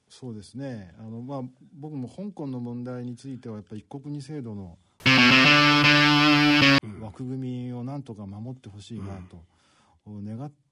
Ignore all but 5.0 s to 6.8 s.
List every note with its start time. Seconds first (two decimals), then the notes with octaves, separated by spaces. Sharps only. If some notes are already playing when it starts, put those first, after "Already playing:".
5.06 C3
5.18 B2
5.31 C3
5.45 D3
5.84 D3
6.62 C#3